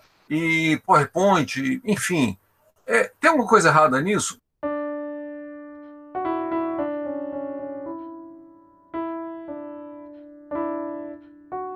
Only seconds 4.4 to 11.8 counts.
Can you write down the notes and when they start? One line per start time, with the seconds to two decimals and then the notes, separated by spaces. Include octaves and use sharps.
4.63 D4
6.15 F#4
6.25 E4
6.52 E4
6.78 D4
7.05 C#4
7.32 C#4
7.59 C#4
7.86 E4
8.94 E4
9.48 D4
10.51 D4
10.55 E4
11.52 F#4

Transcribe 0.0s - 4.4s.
E PowerPoint, enfim. É, tem alguma coisa errada nisso?